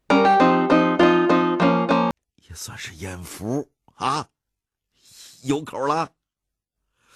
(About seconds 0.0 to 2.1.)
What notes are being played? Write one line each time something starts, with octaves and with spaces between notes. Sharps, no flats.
G3 C#4 A#4
G4
F3 C4 D#4
F3 C4 D#4
F3 C4 D#4 F4
F3 C4 D#4
F3 A#3 C#4
F3 A#3 C#4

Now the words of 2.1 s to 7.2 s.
也算是眼福啊！有口了，